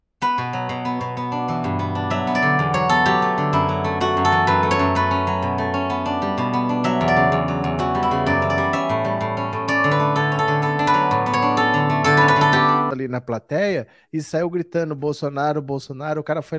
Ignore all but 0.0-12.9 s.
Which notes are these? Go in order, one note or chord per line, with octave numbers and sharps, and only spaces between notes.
B3 B4
B2
F#3
B2
B3
B2
B3
D4
E3
G2
B3
D4
F#3 E5
B3
D5
D3
E2
F#3 C#5
B3 A4
F#3 G4
A3
D3
F#2 E4
F#3
A3
A3 F#4
F#2
A4
E3
F#2 B4
A3
C#5
F#2
A3 B4
C#4
F#3
B2
A3
C#4
B3
D4
G3
B2
B3
D4
F#3 E5
E2
D5
C#3
E2
F#3
E2
E3 F#4
G3
E4
C#3
F#2 D5
E3
D5
G3
C#4 E5
A2
G3
A2
C#4
A2
C#4 D5
D3
B4
A3
D3 A4
C#4
A4
D3
B3 A4
D4
B4
F#3
A2
B3
C#5
D4
C#4 A4
D3
A3
D3 A4
C#4 B4
B4
D3 A4
B3 G4
D4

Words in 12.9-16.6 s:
ali na plateia e saiu gritando Bolsonaro, Bolsonaro. O cara foi